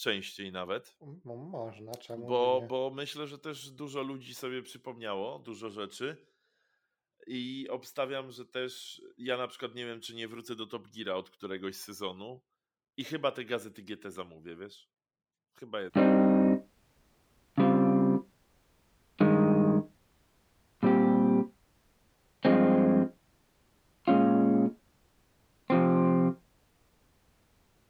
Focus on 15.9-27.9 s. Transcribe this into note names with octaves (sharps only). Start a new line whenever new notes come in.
G2 G3 C4 D#4
C#3 G3 C4 F4
G2 D#3 G#3
A#2 G3 C4 G4
G2 F3 G#3 C4
A#2 G#3 C#4 F4
F2 C3 F3 C4